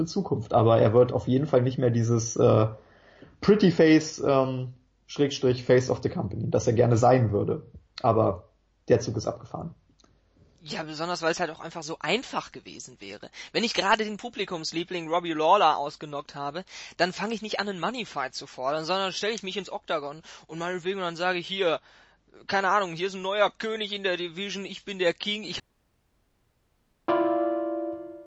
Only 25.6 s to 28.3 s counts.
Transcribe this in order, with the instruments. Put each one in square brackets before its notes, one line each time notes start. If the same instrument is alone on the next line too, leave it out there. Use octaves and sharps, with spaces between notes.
[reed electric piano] E4 F4 D5